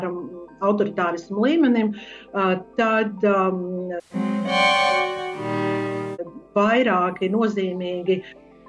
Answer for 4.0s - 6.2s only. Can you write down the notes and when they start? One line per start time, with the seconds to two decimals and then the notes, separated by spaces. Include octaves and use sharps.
4.12 F#3 G#3 C4
4.50 C#5 D5 F#5 G5 C6 C#6
4.92 F#4
5.35 A#2 D#3 G3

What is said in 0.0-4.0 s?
autoritārismu līmenim, uh, tad um,